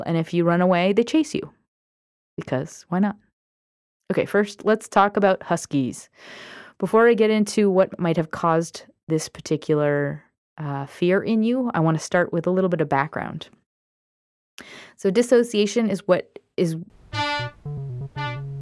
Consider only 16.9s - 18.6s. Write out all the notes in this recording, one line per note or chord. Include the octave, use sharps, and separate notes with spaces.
A2 D4
B2
D3
C#3
B2
C#3
C#3 D4
B2
C#3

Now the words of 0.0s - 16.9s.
And if you run away, they chase you. Because why not? Okay, first, let's talk about Huskies. Before I get into what might have caused this particular uh, fear in you, I want to start with a little bit of background. So, dissociation is what is